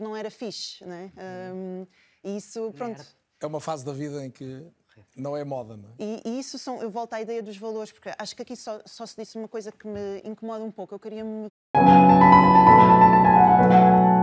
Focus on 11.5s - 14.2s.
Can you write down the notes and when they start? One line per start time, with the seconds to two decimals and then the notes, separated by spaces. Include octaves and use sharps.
11.75 C#3 F#3 B3 G#5
11.86 G#5
12.09 A5
12.21 B5
12.32 B5
12.44 A5
12.55 A5
12.67 B2 F#3 A3 B5
12.78 A5
12.90 A5
13.01 A5
13.13 A5
13.25 G#5
13.36 F#5
13.47 F#5
13.58 B2 F#3 A3 B4
13.70 F#5
13.82 G#5
13.93 A5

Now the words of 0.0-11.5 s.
não era fixe, né? Um, e isso, pronto. É uma fase da vida em que não é moda, não é? E, e, isso são, eu volto à ideia dos valores, porque acho que aqui só, só, se disse uma coisa que me incomoda um pouco. Eu queria me